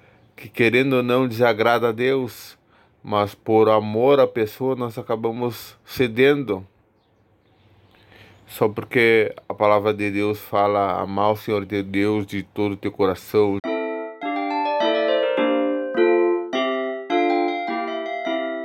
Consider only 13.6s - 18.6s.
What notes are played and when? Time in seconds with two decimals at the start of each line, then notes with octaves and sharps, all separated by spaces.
13.64 C4 E4 A4 E5
14.22 D4 G4 F5
14.36 G5
14.51 A5
14.65 D5
14.80 A#3 E4 A4 E5
14.95 D5
15.08 C5
15.23 A#4
15.37 A#3 D4 G4 C5
15.94 A#3 F4 A4
16.53 C4 G4 E5
17.10 D4 F4 A4 F5
17.30 G5
17.48 F5
17.67 A#3 E4 G4 G5
17.88 E5
18.06 F5
18.25 C4 E4 G4 E5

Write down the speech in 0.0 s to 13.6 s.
que, querendo ou não, desagrada a Deus, mas por amor à pessoa, nós acabamos cedendo só porque a palavra de Deus fala amar o Senhor de Deus de todo o teu coração,